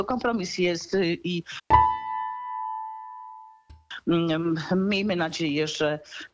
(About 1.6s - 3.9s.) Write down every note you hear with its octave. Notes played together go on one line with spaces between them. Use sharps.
A5 B5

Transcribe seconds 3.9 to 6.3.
mm, miejmy nadzieję, że,